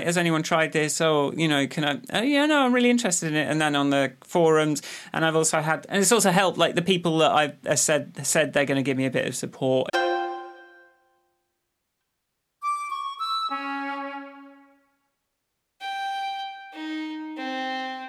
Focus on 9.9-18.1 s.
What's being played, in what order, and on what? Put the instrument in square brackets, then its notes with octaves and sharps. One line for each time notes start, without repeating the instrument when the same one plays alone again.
[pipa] F4 C5 G5
[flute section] D6
C#6
E6
C#4
[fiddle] G5
D#4
C4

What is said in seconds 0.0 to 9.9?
Has anyone tried this? Oh, you know, can I? Oh, yeah, no, I'm really interested in it. And then on the forums, and I've also had, and it's also helped, like, the people that I've uh, said said they're going to give me a bit of support.